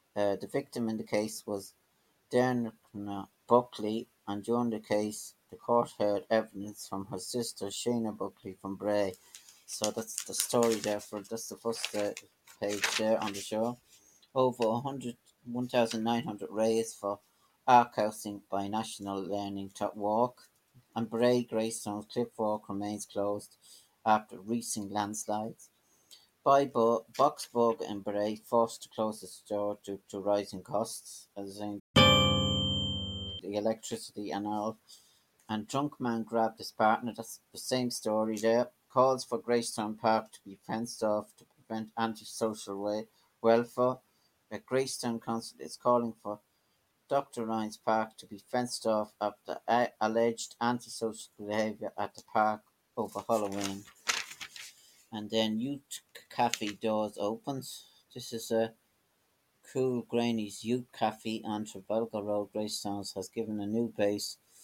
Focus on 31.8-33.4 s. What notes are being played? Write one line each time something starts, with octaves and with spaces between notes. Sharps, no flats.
E2 G2 C#3 F3 D5 G#5 G7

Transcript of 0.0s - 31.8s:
Uh, the victim in the case was Derna Buckley, and during the case, the court heard evidence from her sister Shana Buckley from Bray. So that's the story there for that's the first uh, page there on the show. Over 100 1,900 raised for Ark Housing by National Learning to Walk, and Bray Greystones Cliff Walk remains closed after recent landslides. Bible, Boxburg and Bray forced to close the store due to rising costs, as in